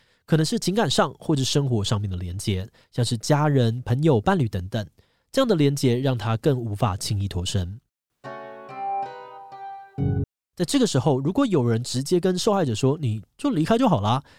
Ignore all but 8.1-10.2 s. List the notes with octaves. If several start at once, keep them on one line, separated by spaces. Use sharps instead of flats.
A3 C#4 F#4
G3 C4
D#4 B4
G4
A1 F#2 C#3 F#5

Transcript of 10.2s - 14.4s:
在这个时候，如果有人直接跟受害者说“你就离开就好啦”，